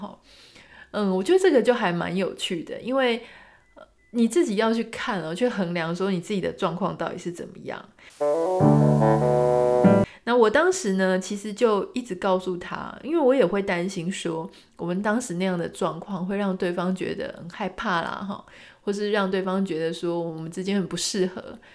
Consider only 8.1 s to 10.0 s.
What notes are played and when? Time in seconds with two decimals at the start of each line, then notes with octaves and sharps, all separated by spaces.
8.21 D3
8.34 E3
8.46 F#3
8.59 D2 D3 G3 A3
8.80 B2
9.00 A2
9.21 B2
9.83 A2 G3